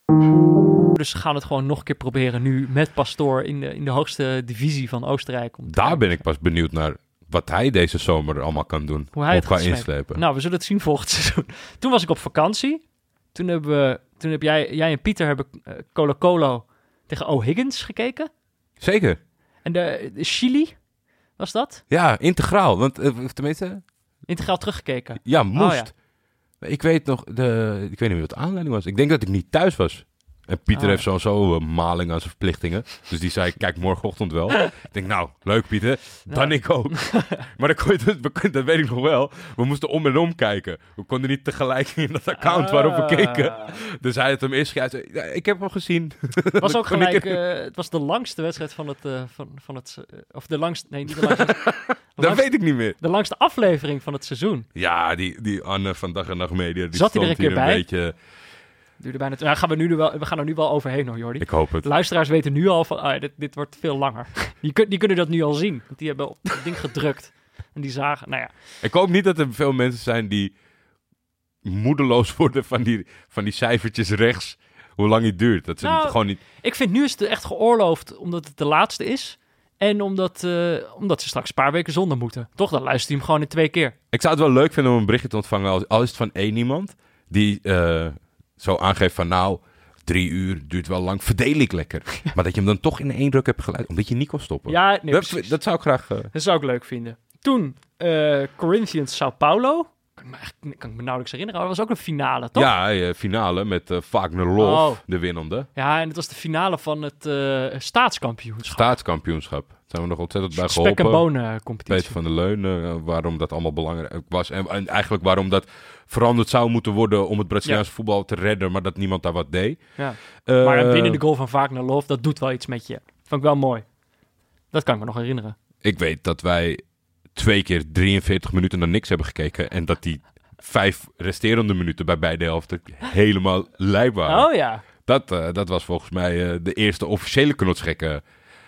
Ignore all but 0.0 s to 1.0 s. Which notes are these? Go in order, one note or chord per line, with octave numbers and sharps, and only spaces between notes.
D#3
F3
G3
F3